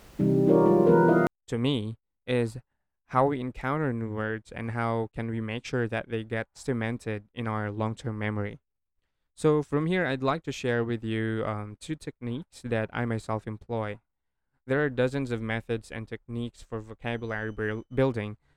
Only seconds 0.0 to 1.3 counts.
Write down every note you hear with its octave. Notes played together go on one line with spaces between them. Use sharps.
C3 E3 G3 D#4
D#4 F4 F#4 A#4 C#5 D5
F#3 G#3 F4 A#4
E3 F3 G3 B3 A#4 B4
E4 D#5 F5